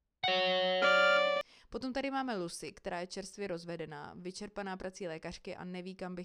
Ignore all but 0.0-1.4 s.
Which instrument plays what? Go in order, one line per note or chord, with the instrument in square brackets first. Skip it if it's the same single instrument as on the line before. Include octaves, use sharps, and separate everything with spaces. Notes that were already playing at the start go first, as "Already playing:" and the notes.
[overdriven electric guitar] C#5 F#5
[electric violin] D5 [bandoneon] F6